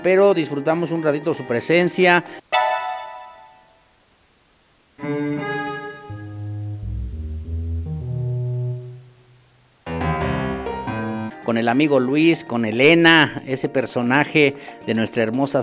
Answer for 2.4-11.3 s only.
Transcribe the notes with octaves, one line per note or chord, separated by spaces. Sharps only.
D#5 E5 F#5 A5 B5
D3
G#4
G#2
B1
D#2
E2
D#3
B2
E2
D#2
C2
A#4
A2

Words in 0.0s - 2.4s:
pero disfrutamos un ratito su presencia